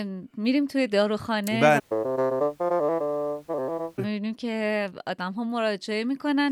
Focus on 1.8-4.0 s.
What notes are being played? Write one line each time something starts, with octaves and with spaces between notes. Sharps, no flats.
A2
C3
C3
C3
D3
F3
F3
D3
E3
D3
E3
D3
C3
E3
E3